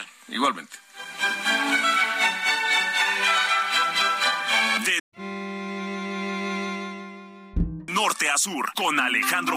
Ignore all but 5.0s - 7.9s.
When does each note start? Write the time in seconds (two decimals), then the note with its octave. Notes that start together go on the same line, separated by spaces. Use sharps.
5.16 G3 F4
7.56 E3 D#4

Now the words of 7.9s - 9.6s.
norte a sur, con Alejandro